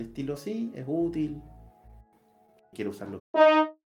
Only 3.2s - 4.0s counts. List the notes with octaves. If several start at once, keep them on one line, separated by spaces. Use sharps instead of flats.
D#4